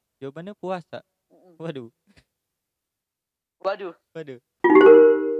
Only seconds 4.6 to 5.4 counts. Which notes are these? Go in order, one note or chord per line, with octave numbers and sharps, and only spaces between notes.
F4
D#4
G4
C5
A#4